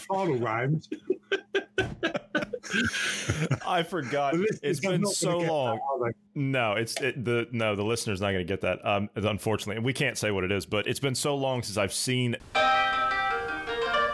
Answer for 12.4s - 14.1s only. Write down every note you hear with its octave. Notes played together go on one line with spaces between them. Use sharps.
C4 D#5 G5
G4
C4
G4
A#3
D#4
A#3 A#4
A#3 C5
D5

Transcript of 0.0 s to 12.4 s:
final round. I forgot. It's been so long. No, it's it, the no. The listener's not going to get that. Um, unfortunately, and we can't say what it is, but it's been so long since I've seen